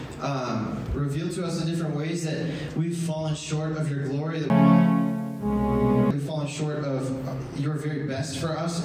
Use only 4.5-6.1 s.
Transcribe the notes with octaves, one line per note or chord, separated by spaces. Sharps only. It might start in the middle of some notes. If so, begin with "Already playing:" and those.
Already playing: C#3 F3 A3 C#4
C2 B2 G#3 C#4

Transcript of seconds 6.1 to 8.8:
we've fallen short of your very best for us.